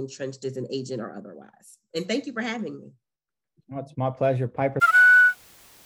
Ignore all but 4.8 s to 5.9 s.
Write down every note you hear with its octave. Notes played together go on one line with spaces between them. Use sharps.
F6
E6
F#6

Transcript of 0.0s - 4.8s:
entrenched as an agent or otherwise. And thank you for having me. Well, it's my pleasure, Piper.